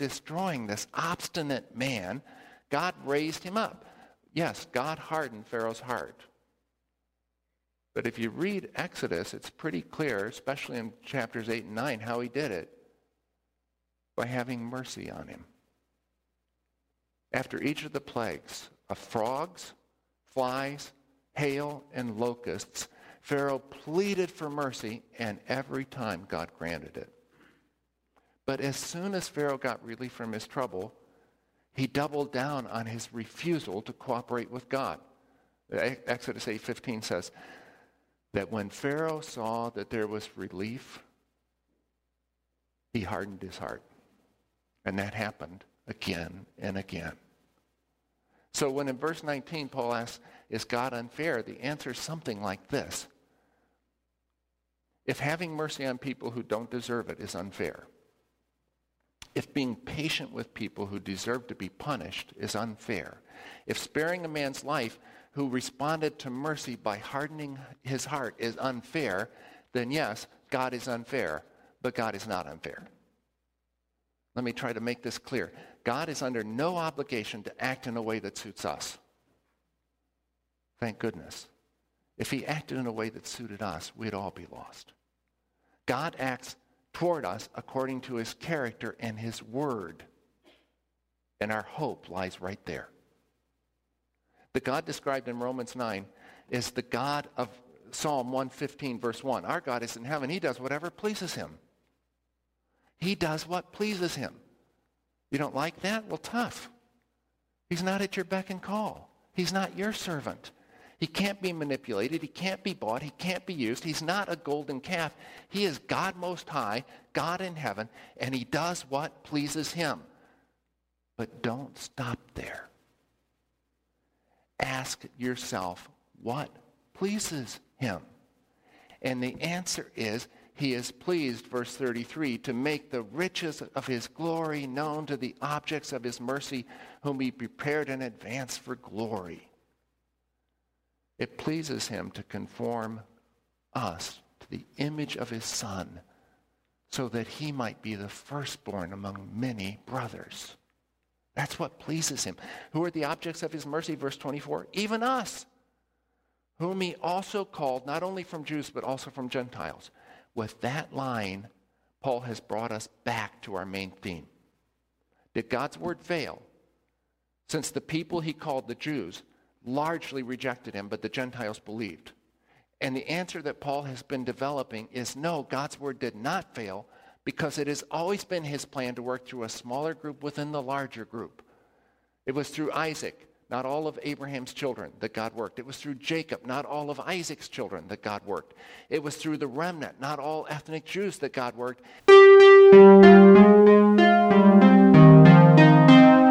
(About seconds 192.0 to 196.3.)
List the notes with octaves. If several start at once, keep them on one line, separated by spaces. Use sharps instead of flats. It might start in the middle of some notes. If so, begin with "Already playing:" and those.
G4
G4
G3
F4
G#3
G#3
F4
G3
C4
D#3
F3
D#4
C4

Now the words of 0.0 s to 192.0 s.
destroying this obstinate man, God raised him up. Yes, God hardened Pharaoh's heart. But if you read Exodus, it's pretty clear, especially in chapters 8 and 9, how he did it by having mercy on him. After each of the plagues of frogs, flies, hail, and locusts, Pharaoh pleaded for mercy, and every time God granted it. But as soon as Pharaoh got relief from his trouble, he doubled down on his refusal to cooperate with God. Exodus 8:15 says that when Pharaoh saw that there was relief, he hardened his heart. And that happened again and again. So when in verse 19 Paul asks, is God unfair? The answer is something like this. If having mercy on people who don't deserve it is unfair, if being patient with people who deserve to be punished is unfair, if sparing a man's life who responded to mercy by hardening his heart is unfair, then yes, God is unfair, but God is not unfair. Let me try to make this clear. God is under no obligation to act in a way that suits us. Thank goodness. If he acted in a way that suited us, we'd all be lost. God acts toward us according to his character and his word. And our hope lies right there. The God described in Romans 9 is the God of Psalm 115, verse 1. Our God is in heaven. He does whatever pleases him. He does what pleases him. You don't like that? Well, tough. He's not at your beck and call. He's not your servant. He can't be manipulated. He can't be bought. He can't be used. He's not a golden calf. He is God Most High, God in heaven, and he does what pleases him. But don't stop there. Ask yourself what pleases him. And the answer is he is pleased, verse 33, to make the riches of his glory known to the objects of his mercy, whom he prepared in advance for glory. It pleases him to conform us to the image of his Son so that he might be the firstborn among many brothers. That's what pleases him. Who are the objects of his mercy? Verse 24. Even us, whom he also called not only from Jews but also from Gentiles. With that line, Paul has brought us back to our main theme. Did God's word fail? Since the people he called the Jews largely rejected him, but the Gentiles believed. And the answer that Paul has been developing is no, God's word did not fail because it has always been his plan to work through a smaller group within the larger group. It was through Isaac, not all of Abraham's children, that God worked. It was through Jacob, not all of Isaac's children, that God worked. It was through the remnant, not all ethnic Jews, that God worked.